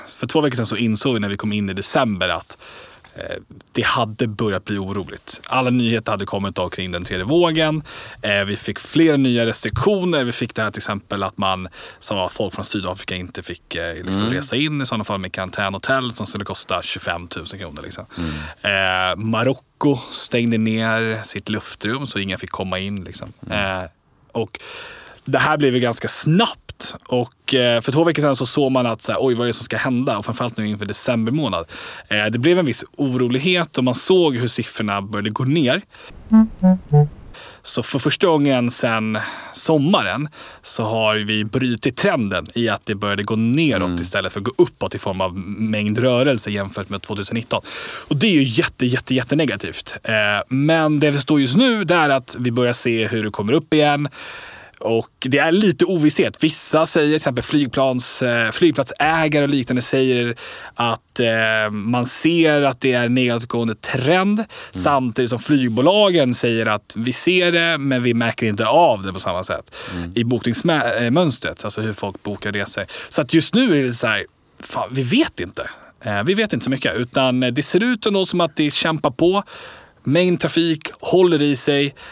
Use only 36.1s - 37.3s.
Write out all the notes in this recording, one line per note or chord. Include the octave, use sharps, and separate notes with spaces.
A3
F#3
D3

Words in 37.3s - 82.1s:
Så för första gången sedan sommaren så har vi brutit trenden i att det började gå neråt istället för att gå uppåt i form av mängd rörelse jämfört med 2019. Och det är ju jätte, jätte, jätte negativt. Eh, men det vi står just nu det är att vi börjar se hur det kommer upp igen. Och det är lite ovisshet. Vissa säger, till exempel flygplans, eh, flygplatsägare och liknande, säger att eh, man ser att det är en nedåtgående trend. Samtidigt som flygbolagen säger att vi ser det, men vi märker inte av det på samma sätt i bokningsmönstret. Alltså hur folk bokar resor. Så att just nu är det så här, fan, vi vet inte. Eh, vi vet inte så mycket, utan det ser ut ändå som att det kämpar på. Mängd trafik håller i sig.